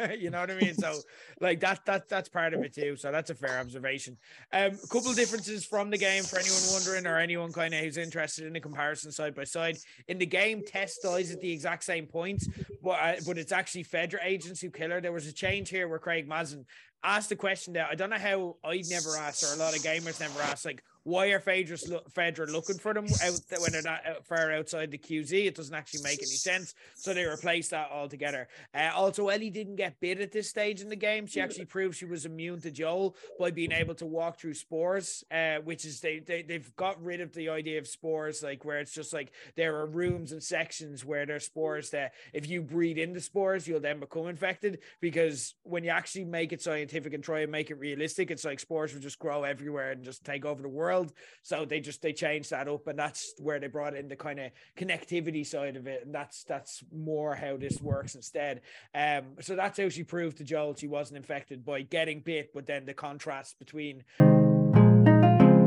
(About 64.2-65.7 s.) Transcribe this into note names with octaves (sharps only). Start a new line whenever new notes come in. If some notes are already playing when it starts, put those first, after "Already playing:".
Already playing: C3 D#3 G#3 C4 D#4
A#2 F3 G#3
D#4
F4
C#3 F3 G#3 C4